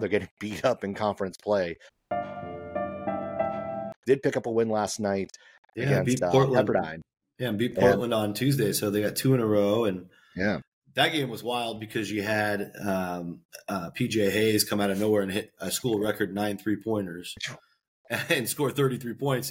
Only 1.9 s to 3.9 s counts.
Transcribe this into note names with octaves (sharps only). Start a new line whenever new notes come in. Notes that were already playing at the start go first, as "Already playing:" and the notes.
G1 D5 F5
F2
G1 D5 F5
G1 E5 G5
E1 E5 G5